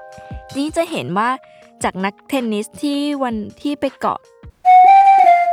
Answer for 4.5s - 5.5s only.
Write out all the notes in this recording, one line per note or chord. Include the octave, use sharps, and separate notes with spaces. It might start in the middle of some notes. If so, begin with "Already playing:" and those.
F#5
G5
G5
F#5
F5